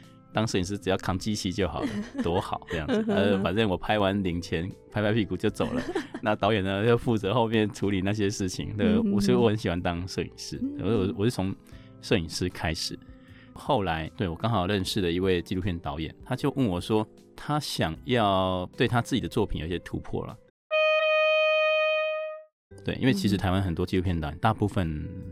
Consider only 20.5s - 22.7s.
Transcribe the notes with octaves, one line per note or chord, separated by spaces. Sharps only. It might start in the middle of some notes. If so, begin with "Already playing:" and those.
D#5
D#5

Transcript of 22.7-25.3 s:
对，因为其实台湾很多纪录片导演，大部分